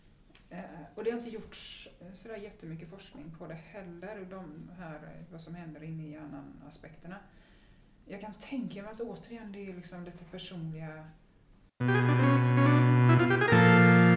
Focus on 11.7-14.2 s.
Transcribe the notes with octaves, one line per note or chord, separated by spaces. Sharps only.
B2
G4
G#4
D4
C4
C#4
C#4
D4
E4
F4
G4
G#4
A#4
A#2 F3 A4